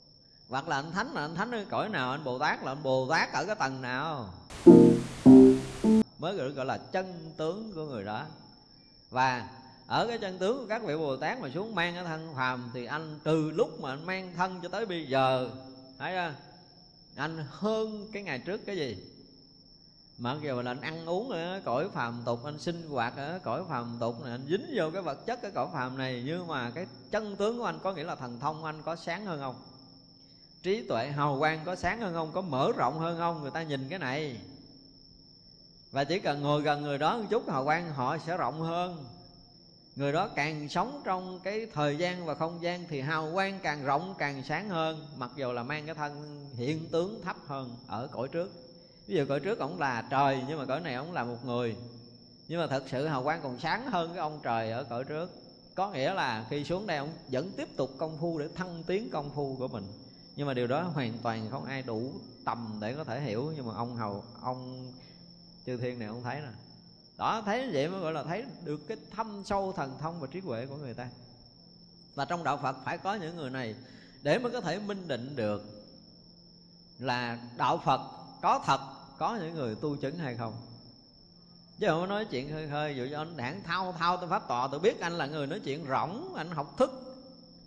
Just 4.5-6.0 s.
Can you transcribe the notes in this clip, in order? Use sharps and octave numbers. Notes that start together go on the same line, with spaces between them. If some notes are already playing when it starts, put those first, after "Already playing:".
C3 F3 A#3 D#4 A#4
C2 C3 G3
A3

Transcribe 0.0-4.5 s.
Hoặc là anh thánh là anh thánh cái cõi nào? Anh bồ tát là anh bồ tát ở cái tầng nào?